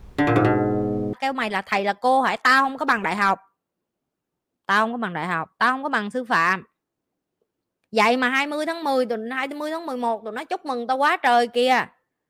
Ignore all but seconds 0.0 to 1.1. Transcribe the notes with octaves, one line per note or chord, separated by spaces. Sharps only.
D3
A#2
G#2
B2